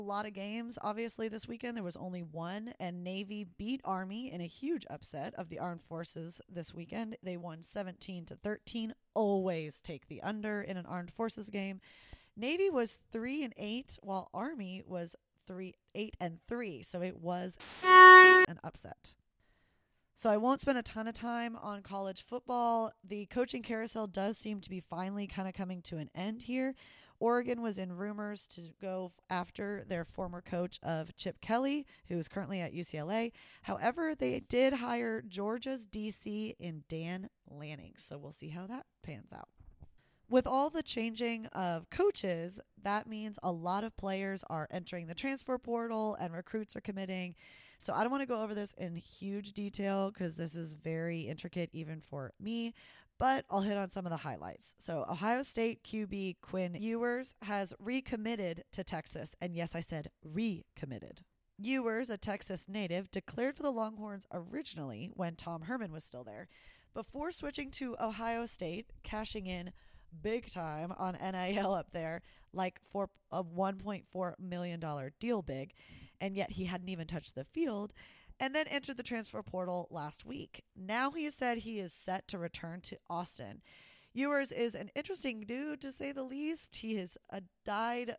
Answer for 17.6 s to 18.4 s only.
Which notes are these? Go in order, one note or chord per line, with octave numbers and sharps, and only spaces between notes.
F#4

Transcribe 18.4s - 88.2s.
an upset. So I won't spend a ton of time on college football. The coaching carousel does seem to be finally kind of coming to an end here. Oregon was in rumors to go after their former coach of Chip Kelly, who is currently at UCLA. However, they did hire Georgia's DC in Dan Lanning. So we'll see how that pans out with all the changing of coaches, that means a lot of players are entering the transfer portal and recruits are committing. So I don't want to go over this in huge detail because this is very intricate even for me, but I'll hit on some of the highlights. So Ohio State QB Quinn Ewers has recommitted to Texas. And yes, I said recommitted. Ewers, a Texas native, declared for the Longhorns originally when Tom Herman was still there, before switching to Ohio State, cashing in big time on NIL up there, like for a $1.4 million deal big. And yet he hadn't even touched the field and then entered the transfer portal last week. Now he said he is set to return to Austin. Ewers is an interesting dude to say the least. He has a dyed